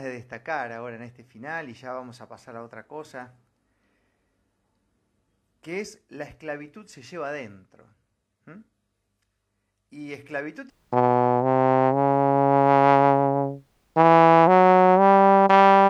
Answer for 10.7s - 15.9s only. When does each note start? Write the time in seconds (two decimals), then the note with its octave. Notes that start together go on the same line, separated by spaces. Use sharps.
10.93 B2
11.43 C3
11.94 C#3
13.97 E3
14.47 F#3
14.99 G3
15.49 G3